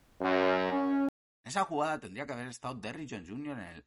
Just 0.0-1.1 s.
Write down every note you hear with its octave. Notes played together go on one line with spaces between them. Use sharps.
F#2
C#4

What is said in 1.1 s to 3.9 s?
En esa jugada tendría que haber estado Derrick Jones Jr. En,